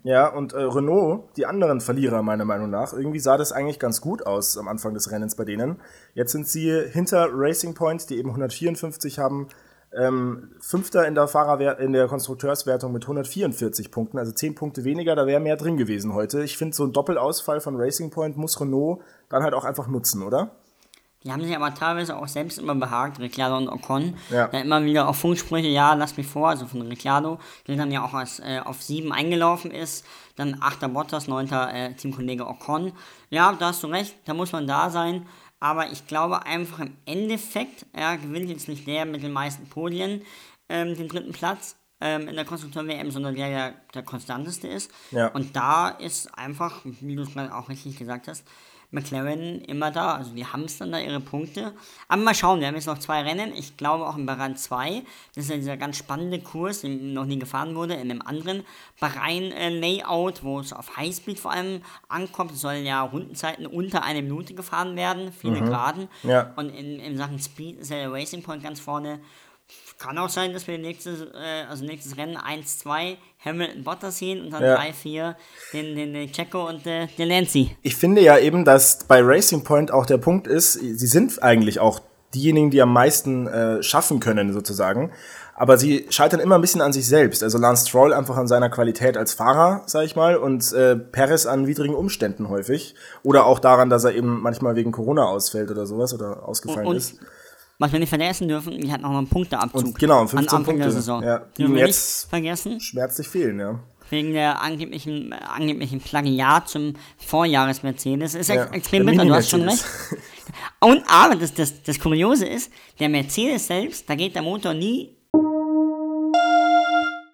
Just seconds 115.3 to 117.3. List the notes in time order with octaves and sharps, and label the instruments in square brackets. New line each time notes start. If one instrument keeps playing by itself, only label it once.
[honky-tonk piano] D#4
[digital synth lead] F5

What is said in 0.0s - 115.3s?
Ja, und äh, Renault, die anderen Verlierer meiner Meinung nach, irgendwie sah das eigentlich ganz gut aus am Anfang des Rennens bei denen. Jetzt sind sie hinter Racing Point, die eben 154 haben, ähm, Fünfter in der Fahrerwert, in der Konstrukteurswertung mit 144 Punkten, also 10 Punkte weniger, da wäre mehr drin gewesen heute. Ich finde, so ein Doppelausfall von Racing Point muss Renault dann halt auch einfach nutzen, oder? Die haben sich aber teilweise auch selbst immer behagt, Ricciardo und Ocon. Ja. Dann immer wieder auf Funksprüche, ja, lass mich vor, also von Ricciardo, der dann ja auch als, äh, auf 7 eingelaufen ist. Dann 8. Bottas, 9. Äh, Teamkollege Ocon. Ja, da hast du recht, da muss man da sein. Aber ich glaube einfach im Endeffekt, er gewinnt jetzt nicht der mit den meisten Podien ähm, den dritten Platz ähm, in der Konstrukteur-WM, sondern der, der der konstanteste ist. Ja. Und da ist einfach, wie du es gerade auch richtig gesagt hast, McLaren immer da. Also die haben es dann da ihre Punkte. Aber mal schauen, wir haben jetzt noch zwei Rennen. Ich glaube auch in Bahrain 2. Das ist ja dieser ganz spannende Kurs, der noch nie gefahren wurde. In einem anderen Bahrain-Layout, wo es auf Highspeed vor allem ankommt. Es sollen ja Rundenzeiten unter einer Minute gefahren werden. Viele mhm. Graden. Ja. Und in, in Sachen Speed ist ja der Racing Point ganz vorne. Kann auch sein, dass wir nächstes, äh, also nächstes Rennen 1-2 Hamilton Bottas sehen und dann 3-4 ja. den, den, den Checo und äh, den Nancy. Ich finde ja eben, dass bei Racing Point auch der Punkt ist, sie sind eigentlich auch diejenigen, die am meisten äh, schaffen können, sozusagen. Aber sie scheitern immer ein bisschen an sich selbst. Also Lance Stroll einfach an seiner Qualität als Fahrer, sag ich mal, und äh, Perez an widrigen Umständen häufig. Oder auch daran, dass er eben manchmal wegen Corona ausfällt oder sowas oder ausgefallen und, ist. Was wir nicht vergessen dürfen, die hatten auch noch einen Punkteabzug. Und genau, 15 an Anfang Punkte. der Saison. Ja, die dürfen wir jetzt vergessen. Schmerzlich fehlen, ja. Wegen der angeblichen, angeblichen Plagiat zum Vorjahres-Mercedes. Ist ja, extrem bitter, du hast schon recht. Und aber das, das, das Kuriose ist, der Mercedes selbst, da geht der Motor nie